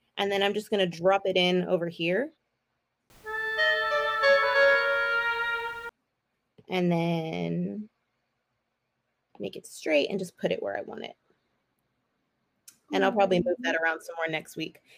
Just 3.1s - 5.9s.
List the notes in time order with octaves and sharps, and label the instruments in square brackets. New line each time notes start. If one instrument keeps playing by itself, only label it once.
[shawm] A4
[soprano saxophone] D#5
D5
C#5
[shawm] B4
[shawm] A#4 [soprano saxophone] C#5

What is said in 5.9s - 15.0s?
And then make it straight and just put it where I want it. And I'll probably move that around some more next week.